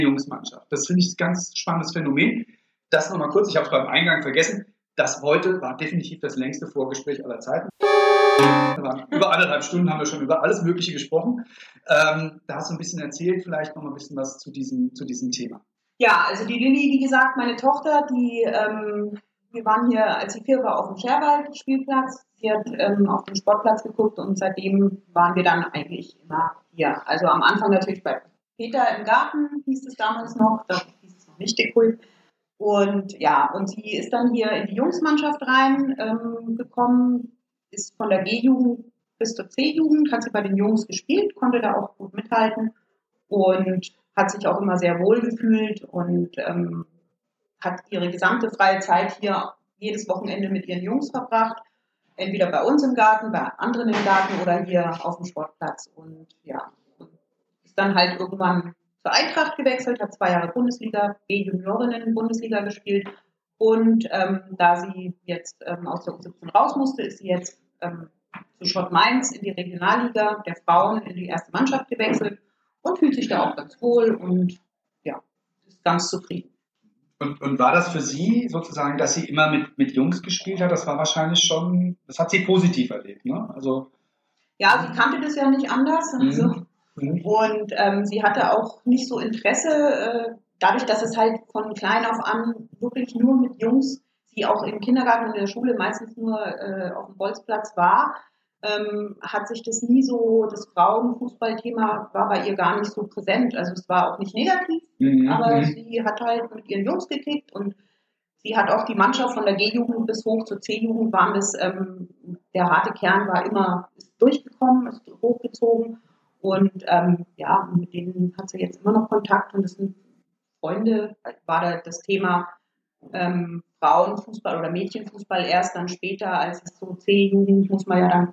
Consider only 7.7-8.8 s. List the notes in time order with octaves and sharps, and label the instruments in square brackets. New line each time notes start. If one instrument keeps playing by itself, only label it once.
[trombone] G4 [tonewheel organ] G#4 [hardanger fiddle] C#5 D5
[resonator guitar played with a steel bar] C#3 C4 [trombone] D4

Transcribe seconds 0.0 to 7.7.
Jungsmannschaft. Das finde ich ein ganz spannendes Phänomen. Das nochmal kurz, ich habe es beim Eingang vergessen. Das heute war definitiv das längste Vorgespräch aller Zeiten.